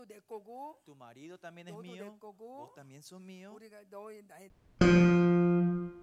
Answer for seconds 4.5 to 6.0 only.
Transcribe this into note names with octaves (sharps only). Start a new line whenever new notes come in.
F3